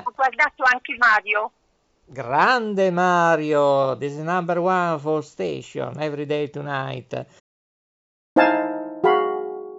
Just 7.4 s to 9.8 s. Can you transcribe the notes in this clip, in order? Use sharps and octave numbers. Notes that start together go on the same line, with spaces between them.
D#4 E4 C5 F5 G#5 A5
F#4 G#4 F5 B5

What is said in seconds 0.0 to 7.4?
Ha guardato anche Mario. Grande Mario, this is number one for station, every day tonight.